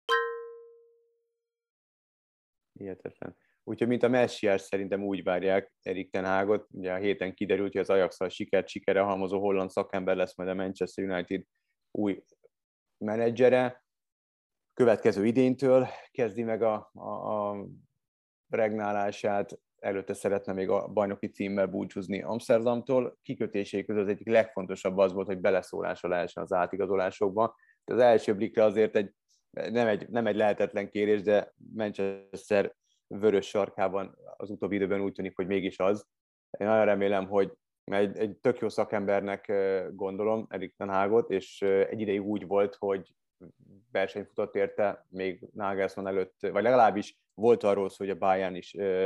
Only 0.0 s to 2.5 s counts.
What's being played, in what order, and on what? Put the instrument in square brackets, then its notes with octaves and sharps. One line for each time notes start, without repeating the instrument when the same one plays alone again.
[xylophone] A#4 C6 E6 G6 G#6 A#6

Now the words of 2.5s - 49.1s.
Hihetetlen. Úgyhogy, mint a Messiás szerintem úgy várják Erik Ten Hagot, ugye a héten kiderült, hogy az ajax sikert sikere halmozó holland szakember lesz majd a Manchester United új menedzsere, következő idéntől kezdi meg a, a, a regnálását, előtte szeretne még a bajnoki címmel búcsúzni Amsterdamtól. Kikötései között az egyik legfontosabb az volt, hogy beleszólása lehessen az átigazolásokba. Az első blikre azért egy, nem, egy, nem egy lehetetlen kérés, de Manchester vörös sarkában az utóbbi időben úgy tűnik, hogy mégis az. Én nagyon remélem, hogy egy, egy tök jó szakembernek gondolom Erik Tenhágot, és egy ideig úgy volt, hogy versenyt futott érte még Nagelsmann előtt, vagy legalábbis volt arról szó, hogy a Bayern is